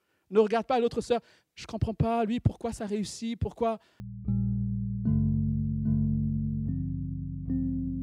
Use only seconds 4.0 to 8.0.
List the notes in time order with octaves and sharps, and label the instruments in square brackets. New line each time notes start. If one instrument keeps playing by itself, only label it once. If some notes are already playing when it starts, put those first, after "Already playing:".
Already playing: [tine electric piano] A#1 A#2 G3
A#1 A#2 G3
A1 G2 D3 A3
A1 G2 D3 A3
A1 G2 D3 F3 C4
A1 G2 D3 F3 C4